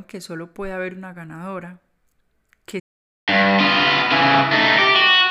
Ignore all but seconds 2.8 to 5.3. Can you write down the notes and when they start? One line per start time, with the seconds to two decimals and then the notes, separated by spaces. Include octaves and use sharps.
3.29 G2
3.60 B3 F4
4.11 C#3 E3
4.52 A3 D#4
4.79 G4
4.96 F#4